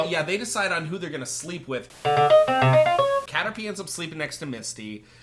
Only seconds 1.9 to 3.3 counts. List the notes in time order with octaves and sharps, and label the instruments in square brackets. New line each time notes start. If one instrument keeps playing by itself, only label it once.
[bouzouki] D3
D3
D#5
C4
C3
D#4
F4
C#5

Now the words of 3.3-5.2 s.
Caterpie ends up sleeping next to Misty.